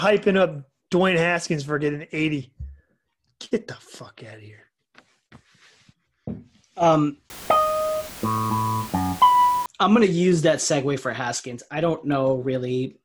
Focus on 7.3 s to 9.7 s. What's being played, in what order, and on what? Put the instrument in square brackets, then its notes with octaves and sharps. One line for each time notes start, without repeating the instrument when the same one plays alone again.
[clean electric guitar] D#5
A2
A2
F#2
B5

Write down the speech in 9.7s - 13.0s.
I'm going to use that segue for Haskins. I don't know really